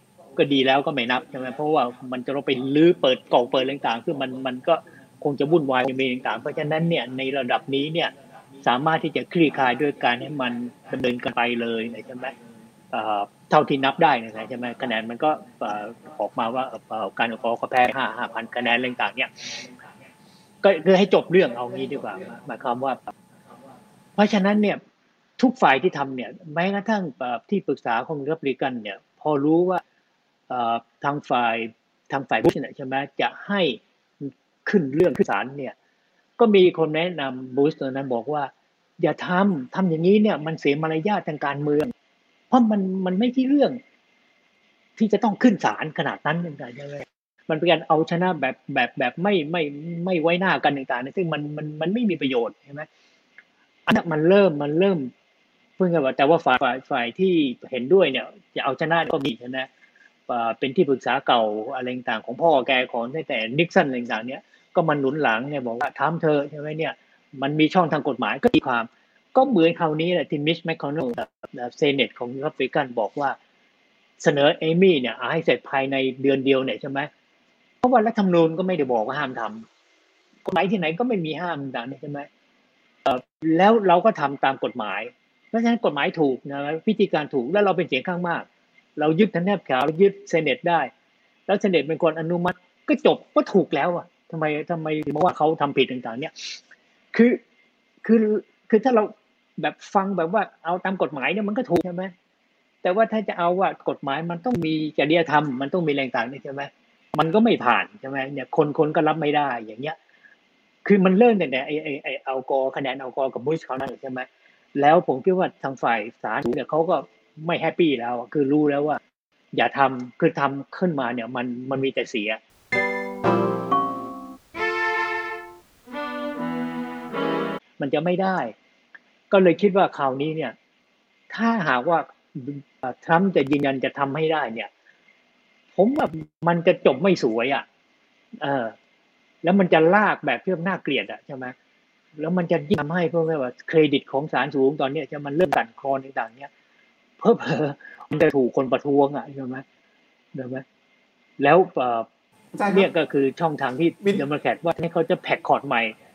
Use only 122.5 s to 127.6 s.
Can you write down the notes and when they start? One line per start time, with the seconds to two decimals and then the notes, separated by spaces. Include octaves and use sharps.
122.72 G3 B3 A6 C7
123.24 A#2 F3 G3 C4 E4 G4
123.71 C#4 F5 C#6
124.55 F4 A4
125.88 B3 D4
126.34 E3 B3
127.12 E3 G3 G#3 A#3 C#4 E4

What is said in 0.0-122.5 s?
ก็ดีแล้วก็ไม่นับใช่ไหมเพราะว่ามันจะต้องไปลื้อเปิดกล่องเปิดต่างๆคือมันมันก็คงจะวุ่นวายมีต่างๆ เพราะฉะนั้นเนี่ยในระดับนี้เนี่ยสามารถที่จะคลี่คลายด้วยการให้มันดำเนินกันไปเลยใช่ไหมเท่าที่นับได้นะใช่ไหมคะแนนมันก็ออกมาว่าการขอเขาแพ้ห้าห้าพันคะแนนต่างๆ เนี่ยก็คือให้จบเรื่องเอางี้ดีกว่าหมายความว่าเพราะฉะนั้นเนี่ยทุกฝ่ายที่ทำเนี่ยแม้กระทั่งที่ปรึกษาของรัฐบริกันเนี่ยอรู้ว่าทางฝ่ายทางฝ่ายบุชเนี่ยใช่ไหมจะให้ขึ้นเรื่องขึ้นศาลเนี่ยก็มีคนแนะนำบูสตอนนั้นบอกว่าอย่าทำทำอย่างนี้เนี่ย มันเสียมารยาททางการเมืองเพราะมันมันไม่ที่เรื่องที่จะต้องขึ้นศาลขนาดนั้นต่างๆใช่ไหมมันเป็นการเอาชนะแบบแบบแบบไม่ไม่ไม่ไว้หน้ากันต่างๆซึ่งมันมันมันไม่มีประโยชน์ใช่ไหมอันนั้นมันเริ่มมันเริ่มเพิ่งว่าแต่ว่าฝ่ายฝ่ายฝ่ายที่เห็นด้วยเนี่ยจะเอาชนะก็มีนะเป็นที่ปรึกษาเก่าอะไรต่างของพ่อแกของตั้งแต่นิกสันอะไรต่างเนี่ยก็มันหนุนหลังเนี่ยบอกว่าทำเธอใช่ไหมเนี่ยมันมีช่องทางกฎหมายก็ตีความก็เหมือนคราวนี้แหละที่มิชแมคคอนเนลเซเนตของรัฐบริกันบอกว่าเสนอเอมี่เนี่ยเอาให้เสร็จภายในเดือนเดียวเนี่ยใช่ไหมเพราะว่ารัฐธรรมนูญก็ไม่ได้บอกว่าห้ามทำกฎหมายที่ไหนก็ไม่มีห้ามต่างๆใช่ไหมแล้วเราก็ทำตามกฎหมายราะฉะนั้นกฎหมายถูกนะวิธีการถูกแล้วเราเป็นเสียงข้างมากเรายึดทันแนบขาวยึดเซเนตได้แล้วเซเนตเป็นคนอนุมัติก็จบก็ถูกแล้วอะทำไมทำไมถึงมาว่าเขาทำผิดต่างๆ เนี่ยคือคือคือถ้าเราแบบฟังแบบว่าเอาตามกฎหมายเนี่ยมันก็ถูกใช่ไหมแต่ว่าถ้าจะเอาว่ากฎหมายมันต้องมีจริยธรรมมันต้องมีแรงต่างนี่ใช่ไหมมันก็ไม่ผ่านใช่ไหมเนี่ยคนคนก็รับไม่ได้อย่างเงี้ยคือมันเริ่มแต่ไอไอไอเอากอคะแนนเอากอกับบุชเขานั่นใช่ไหมแล้วผมคิดว่าทางฝ่ายศาลเนี่ยเขาก็ไม่แฮปปี้แล้ว คือรู้แล้วว่าอย่าทำคือทำขึ้นมาเนี่ย มันมันมีแต่เสีย